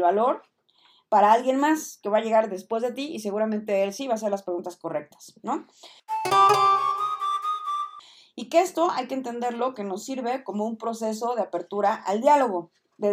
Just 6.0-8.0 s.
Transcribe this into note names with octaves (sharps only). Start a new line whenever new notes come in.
A5
F#4
G4 B5
G#4
G4 C6
C#6
D#6
D6
D#6
D6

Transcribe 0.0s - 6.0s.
valor para alguien más que va a llegar después de ti y seguramente él sí va a hacer las preguntas correctas, ¿no?